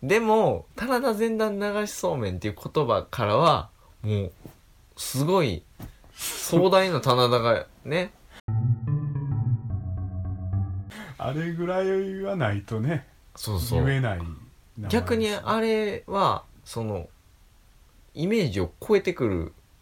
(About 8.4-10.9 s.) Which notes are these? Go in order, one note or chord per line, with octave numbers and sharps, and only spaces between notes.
A2
B2
D3
C#3
A2
B2
F#2
F#2
F#2
G2